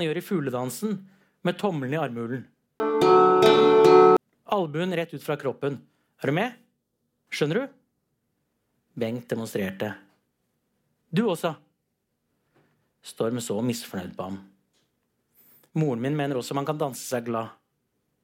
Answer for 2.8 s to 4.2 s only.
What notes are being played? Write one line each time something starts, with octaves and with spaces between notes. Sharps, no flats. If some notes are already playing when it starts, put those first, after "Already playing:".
Already playing: A3 D4
F#3
A3 D4
F#3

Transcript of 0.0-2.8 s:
man gjør i fugledansen, med tommelen i armhulen.